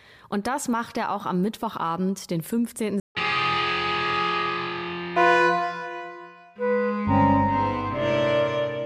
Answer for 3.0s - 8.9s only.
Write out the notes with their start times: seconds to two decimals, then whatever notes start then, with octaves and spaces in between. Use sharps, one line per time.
3.18 F3 G4 G#4
5.16 F4 B4
6.58 G#3 B4
7.07 G1 G3 C4 C#4 A#5
7.50 G#2 B3 C4 C5
7.92 A2 C3 D4 A#4 D5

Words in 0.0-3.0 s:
Und das macht er auch am Mittwochabend, den 15.